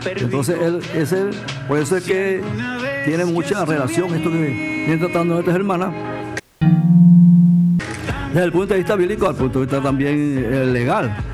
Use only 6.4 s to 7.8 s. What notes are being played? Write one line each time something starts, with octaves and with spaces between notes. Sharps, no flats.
D#3 F3 A#3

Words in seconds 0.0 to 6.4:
Entonces, él, por eso es que tiene mucha relación esto que viene tratando nuestras hermanas